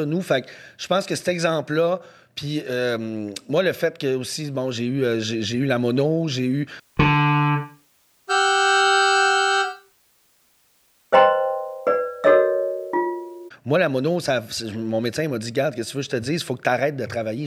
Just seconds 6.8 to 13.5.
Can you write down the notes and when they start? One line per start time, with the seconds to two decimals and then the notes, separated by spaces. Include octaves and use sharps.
6.99 D3
8.29 G4 F#5 E6 F6 G6
11.13 B4 C5 D#5 G5 A#5 C6
11.87 B4 D5
12.24 F#4 A4 A#4 C#5 D#5 E6
12.93 F4